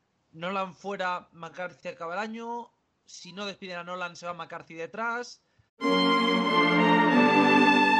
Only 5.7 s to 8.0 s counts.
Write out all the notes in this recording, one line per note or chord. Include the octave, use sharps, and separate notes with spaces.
F#3 A#3 C#4 C6
F3 A3 D4 C6
A#5
D3 G3 B3 D4 A5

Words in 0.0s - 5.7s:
Nolan fuera, McCarthy acaba el año. Si no despiden a Nolan, se va McCarthy detrás.